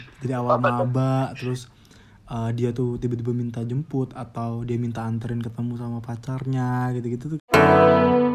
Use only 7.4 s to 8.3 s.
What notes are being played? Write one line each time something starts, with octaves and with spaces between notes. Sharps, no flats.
F#2 D3 B3 E4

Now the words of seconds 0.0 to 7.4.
dari awal maba terus eh, dia tuh tiba-tiba minta jemput atau dia minta anterin ketemu sama pacarnya gitu-gitu tuh